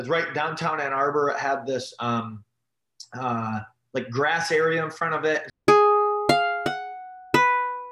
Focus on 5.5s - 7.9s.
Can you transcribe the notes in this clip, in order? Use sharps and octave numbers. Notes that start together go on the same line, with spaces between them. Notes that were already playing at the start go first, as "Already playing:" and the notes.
G#4
F5
F#5
B4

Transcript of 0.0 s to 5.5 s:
was right downtown Ann Arbor. It had this, um, uh, like grass area in front of it.